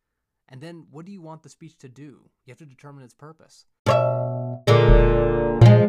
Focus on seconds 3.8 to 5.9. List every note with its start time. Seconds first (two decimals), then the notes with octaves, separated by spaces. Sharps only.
3.86 B2 C#5 E5
4.67 A#2 D3 G#3
4.89 E1
5.61 A#2 F3 G#3